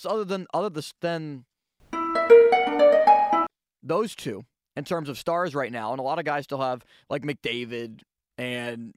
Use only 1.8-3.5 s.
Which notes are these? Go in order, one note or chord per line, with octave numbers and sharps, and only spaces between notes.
E4
E5
A#4
F#5
D4
D5
D#5
G#5
E4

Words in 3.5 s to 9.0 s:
those two in terms of stars right now? And a lot of guys still have like McDavid, and